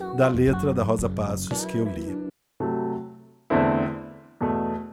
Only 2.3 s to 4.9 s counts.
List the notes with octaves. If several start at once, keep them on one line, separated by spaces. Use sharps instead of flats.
C3 F#3 A3
E2 D3 A3 C4 E4
E2 B2 A3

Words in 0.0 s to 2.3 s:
da letra da Rosa Passos que eu li.